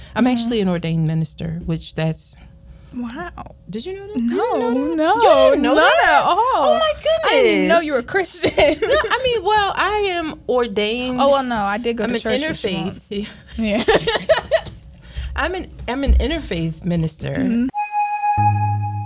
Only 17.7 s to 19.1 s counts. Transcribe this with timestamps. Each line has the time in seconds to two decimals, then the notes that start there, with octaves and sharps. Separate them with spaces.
17.74 G#5
18.38 G#2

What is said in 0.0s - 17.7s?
I'm Mm-hmm. actually an ordained minister, which that's Wow. did you know that? No, didn't know that? no, You didn't know not at all. Oh my goodness! I didn't know you were Christian. No, I mean, well, I am ordained. oh well, no, I did go I'm to an church you once. interfaith. Yeah. I'm an I'm an interfaith minister, Mm-hmm.